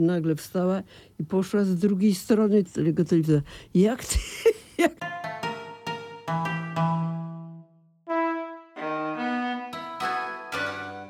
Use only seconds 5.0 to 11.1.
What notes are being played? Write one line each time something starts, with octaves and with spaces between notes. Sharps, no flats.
F4
A3
A#4
A#4
E3
G4
E3
E4
D#3
B3
E4
B3 E4 F#4 A4 G#5
G2 C#4 B4 D5 F#6
F#5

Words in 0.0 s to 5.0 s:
nagle wstała i poszła z drugiej strony tego telewizora. Jak ty, jak